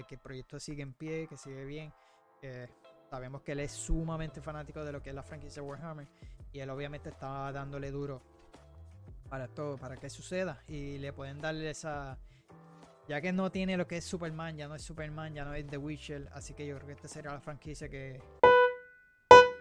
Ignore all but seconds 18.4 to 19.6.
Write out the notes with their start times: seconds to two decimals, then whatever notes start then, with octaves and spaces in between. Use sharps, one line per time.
18.43 B4
19.31 B4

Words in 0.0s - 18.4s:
que el proyecto sigue en pie, que sigue bien. sabemos que él es sumamente fanático de lo que es la franquicia Warhammer y él obviamente estaba dándole duro para todo, para que suceda y le pueden darle esa ya que no tiene lo que es Superman, ya no es Superman, ya no es The Witcher, así que yo creo que esta será la franquicia que,